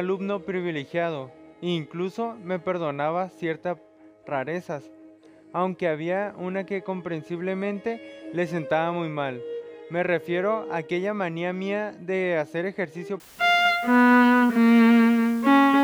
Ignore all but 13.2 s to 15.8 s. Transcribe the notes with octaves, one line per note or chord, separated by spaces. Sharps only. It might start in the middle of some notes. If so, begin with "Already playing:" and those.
F5
B3
A#3
C#4